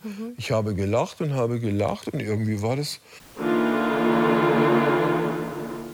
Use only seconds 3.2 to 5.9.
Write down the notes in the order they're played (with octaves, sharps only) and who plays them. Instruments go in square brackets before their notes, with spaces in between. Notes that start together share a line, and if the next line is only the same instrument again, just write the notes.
[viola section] D3 E3 A#3 D#4 F4